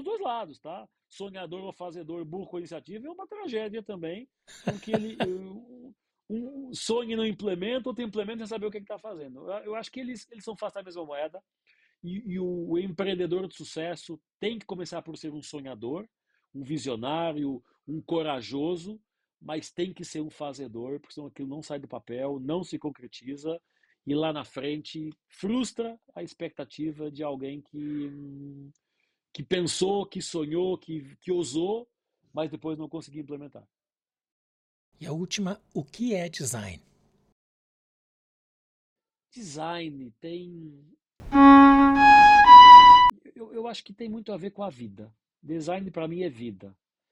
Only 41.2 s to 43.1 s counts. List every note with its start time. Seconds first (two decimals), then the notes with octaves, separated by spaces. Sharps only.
41.34 C#4
41.97 G#5
42.47 B5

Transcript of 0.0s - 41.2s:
os dois lados, tá? Sonhador ou fazedor, burro com iniciativa, é uma tragédia também, porque ele um sonha e não implementa, outro implementa sem saber o que está fazendo. Eu acho que eles, eles são face da mesma moeda. E, e o, o, empreendedor de sucesso tem que começar por ser um sonhador, um visionário, um corajoso, mas tem que ser um fazedor, porque senão aquilo não sai do papel, não se concretiza e lá na frente frustra a expectativa de alguém que, que pensou, que sonhou, que, que ousou, mas depois não conseguiu implementar. E a última, o que é design? Design tem